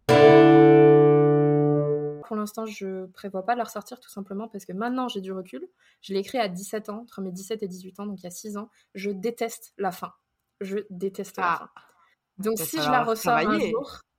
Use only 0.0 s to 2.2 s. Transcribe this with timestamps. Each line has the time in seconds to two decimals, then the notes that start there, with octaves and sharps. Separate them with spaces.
0.09 D3 E4